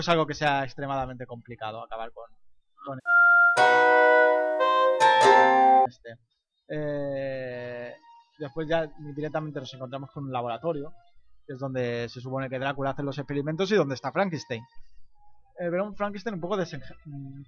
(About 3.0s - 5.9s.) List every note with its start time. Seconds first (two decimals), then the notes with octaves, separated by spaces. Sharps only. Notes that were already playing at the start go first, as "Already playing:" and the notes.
3.07 F5
3.57 D#4 F#4 B4
4.60 C5
5.00 C4 A#4 A5
5.21 A#3 C4 G4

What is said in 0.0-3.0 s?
es algo que sea extremadamente complicado acabar con, con